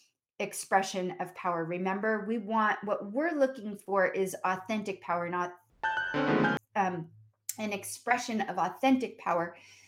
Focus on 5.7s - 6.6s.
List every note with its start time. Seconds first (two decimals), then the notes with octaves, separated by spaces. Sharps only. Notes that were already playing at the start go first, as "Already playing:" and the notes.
5.83 A5 F#6 G6
5.97 F#6
6.14 D3 C4 C#4
6.27 D3 D#3 F3 G#3 A3 B3
6.44 G#5 F6 G6